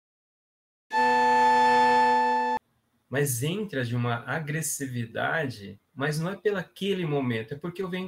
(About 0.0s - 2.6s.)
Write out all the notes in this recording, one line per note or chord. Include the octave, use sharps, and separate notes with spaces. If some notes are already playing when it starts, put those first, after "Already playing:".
B3 A5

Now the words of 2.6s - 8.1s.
Mas entra de uma agressividade, mas não é pelo aquele momento, é porque eu venho